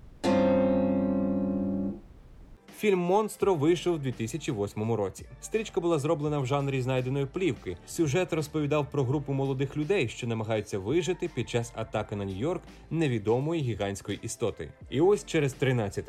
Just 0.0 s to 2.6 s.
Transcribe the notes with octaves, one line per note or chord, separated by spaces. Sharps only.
G2 D#3 F3 G3 C4 C#4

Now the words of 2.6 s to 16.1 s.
Фільм Монстро вийшов у 2008 році. Стрічка була зроблена в жанрі знайденої плівки. Сюжет розповідав про групу молодих людей, що намагаються вижити під час атаки на Нью-Йорк невідомої гігантської істоти. І ось через 13